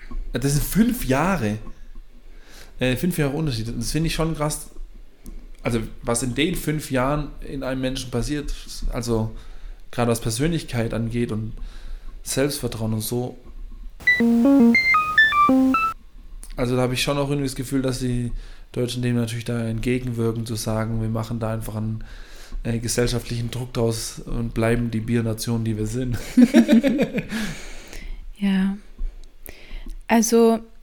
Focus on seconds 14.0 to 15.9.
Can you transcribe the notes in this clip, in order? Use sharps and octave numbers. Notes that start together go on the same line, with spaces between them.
B6
A#3
C#4
A#3
C7
D#6
A6
D6
C4
E6